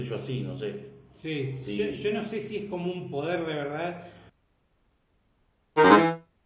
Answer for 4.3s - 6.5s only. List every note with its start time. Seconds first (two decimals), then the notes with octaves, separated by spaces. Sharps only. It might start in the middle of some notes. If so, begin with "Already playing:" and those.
5.78 D#3
5.84 F#2
5.90 G#2
5.97 E3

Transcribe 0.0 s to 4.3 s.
yo así, no sé. Sí, Sí. Yo, yo no sé si es como un poder de verdad,